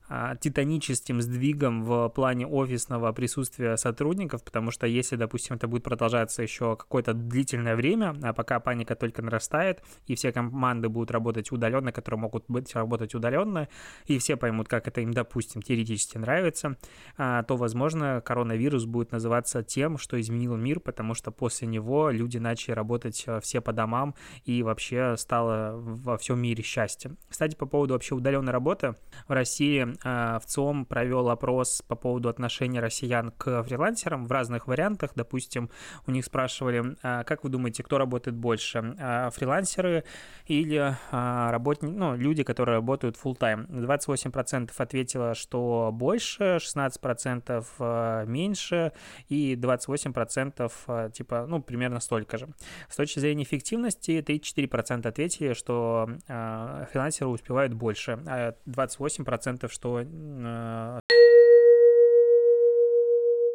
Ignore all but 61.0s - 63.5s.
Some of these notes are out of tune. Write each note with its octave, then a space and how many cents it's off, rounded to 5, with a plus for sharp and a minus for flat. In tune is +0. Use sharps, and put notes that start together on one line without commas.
A#4 +30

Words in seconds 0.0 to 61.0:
титаническим сдвигом в плане офисного присутствия сотрудников, потому что если, допустим, это будет продолжаться еще какое-то длительное время, а пока паника только нарастает, и все команды будут работать удаленно, которые могут быть работать удаленно, и все поймут, как это им, допустим, теоретически нравится, а, то, возможно, коронавирус будет называться тем, что изменил мир, потому что после него люди начали работать а, все по домам, и вообще стало во всем мире счастье. Кстати, по поводу вообще удаленной работы, в России Э, в ЦИОМ провел опрос по поводу отношения россиян к фрилансерам в разных вариантах. Допустим, у них спрашивали, «А как вы думаете, кто работает больше, а фрилансеры или а, работники, ну, люди, которые работают full time 28% ответило, что больше, 16% э, меньше и 28% э, типа, ну, примерно столько же. С точки зрения эффективности 34% ответили, что фрилансеры успевают больше, а 28% что что э,